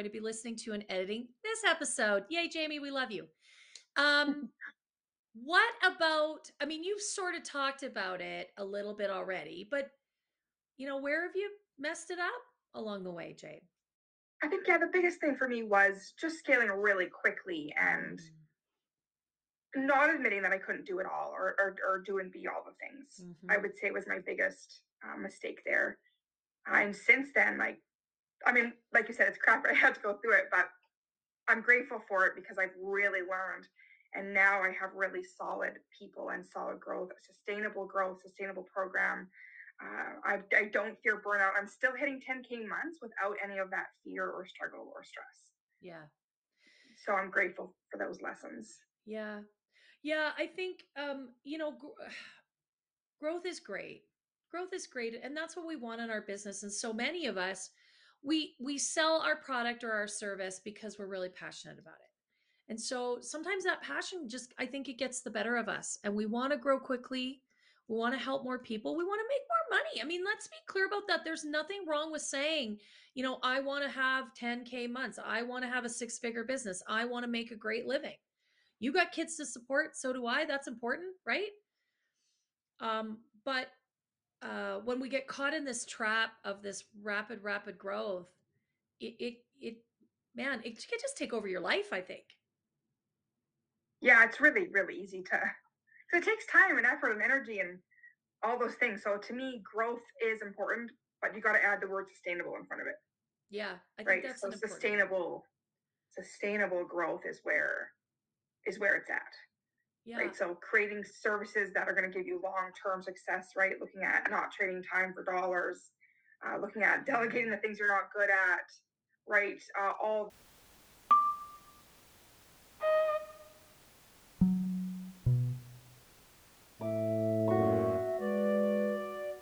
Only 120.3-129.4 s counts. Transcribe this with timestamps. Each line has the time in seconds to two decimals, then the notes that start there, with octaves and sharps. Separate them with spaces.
121.11 D6
122.82 D#5
124.41 F#3
125.26 B2
126.81 A2 E5 D6
127.48 F#2 A#2 F#4 C#6
128.20 G#3 B4 D5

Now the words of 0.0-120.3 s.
to be listening to and editing this episode. Yay, Jamie, we love you. Um, what about, I mean, you've sort of talked about it a little bit already, but you know, where have you messed it up along the way, Jade? I think yeah, the biggest thing for me was just scaling really quickly and not admitting that I couldn't do it all or or, or do and be all the things. I Mhm. would say was my biggest uh, mistake there. Uh, and since then, like, I mean, like you said, it's crap. I had to go through it, but I'm grateful for it because I've really learned. And now I have really solid people and solid growth, sustainable growth, sustainable program. Uh, I, I don't fear burnout. I'm still hitting 10K months without any of that fear or struggle or stress. Yeah. So I'm grateful for those lessons. Yeah. Yeah, I think um, you know, gr- growth is great. Growth is great and that's what we want in our business and so many of us we we sell our product or our service because we're really passionate about it. And so sometimes that passion just I think it gets the better of us and we want to grow quickly. We want to help more people. We want to make more money. I mean, let's be clear about that. There's nothing wrong with saying, you know, I want to have 10k months. I want to have a six-figure business. I want to make a great living you got kids to support so do i that's important right um but uh when we get caught in this trap of this rapid rapid growth it it, it man it can just take over your life i think Yeah, it's really, really easy to, so it takes time and effort and energy and all those things. So to me, growth is important, but you got to add the word sustainable in front of it. yeah i think right that's so sustainable sustainable growth is where is where it's at yeah. Right so creating services that are going to give you long-term success right? Looking at not trading time for dollars uh, looking at delegating the things you're not good at right? Uh, all